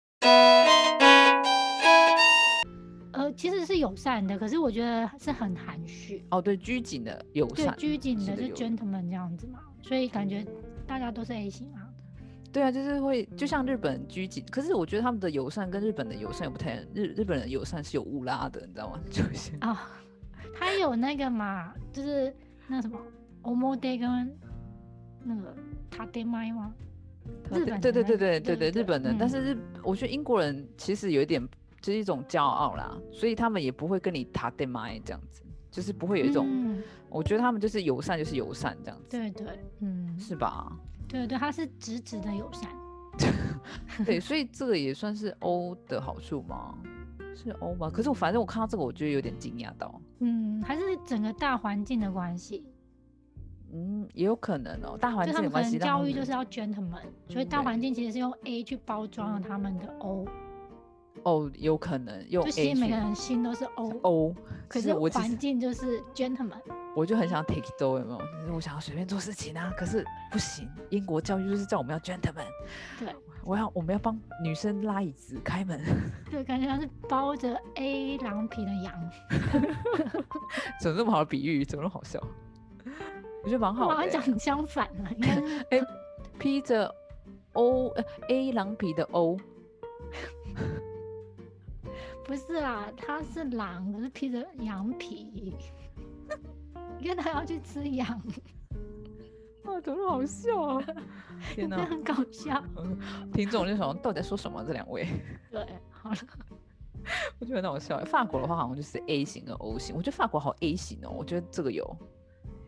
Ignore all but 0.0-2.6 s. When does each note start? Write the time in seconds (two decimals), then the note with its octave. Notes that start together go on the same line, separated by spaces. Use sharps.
0.21 B3 E5
0.64 D#4 C6
0.99 C#4 B4
1.44 G5
1.81 E4 G#5
2.17 A#5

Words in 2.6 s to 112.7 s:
呃，其实是友善的，可是我觉得是很含蓄，哦，对，拘谨的友对善，拘谨的就是 gentleman 这样子嘛，所以感觉 大家都是 A 型啊。对啊，就是会就像日本拘谨，可是我觉得他们的友善跟日本的友善也不太，日日本人的友善是有乌拉的，你知道吗？就是啊，他有那个嘛，就是那什么 omode 跟 那个 tademai 吗？日本对对对对对对，日本的，但嗯是日我觉得英国人其实有一点就是一种骄傲啦，所以他们也不会跟你塔对麦这样子，就是不会有一种，嗯，我觉得他们就是友善就是友善这样子，对对，嗯，是吧？对对，他是直直的友善。对，所以这个也算是 O 的好处吗？是 O 吗？可是我反正我看到这个，我觉得有点惊讶到，嗯，还是整个大环境的关系，嗯，也有可能哦，大环境的关系，教育就是要 gentleman，所以大对环境其实是用 A 去包装了他们的 O，哦，有可能用就 A 其实每个去人心都是 O O，，可是我环境就是 gentleman。我就很想 take it all，有没有？就是我想要随便做事情啊，可是不行，英国教育就是叫我们要 gentleman，对我要我们要帮女生拉椅子、开门，对，感觉像是包着 A 狼皮的羊，怎么那么好的比喻，怎么那么好笑？我觉得蛮好的欸、像讲相反了，应该是披着 O 呃 A 狼皮的 O，不是啦？它是狼，可是披着羊皮，因为它要去吃羊，啊，怎么好笑啊？天哪！真的很搞笑。听众就想到底在说什么？这两位，对，好了，我觉得很好笑欸。法国的话好像就是 A 型跟 O 型，我觉得法国好 A 型哦，我觉得这个有。